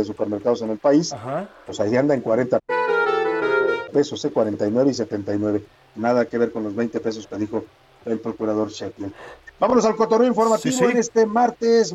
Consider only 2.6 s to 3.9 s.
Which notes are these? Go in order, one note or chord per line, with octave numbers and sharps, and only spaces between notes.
F2 A4 B4
F2 G#4 A#4
F2 G4 A4
E3 A4 B4
C3 G#4 A#4
F2
A#4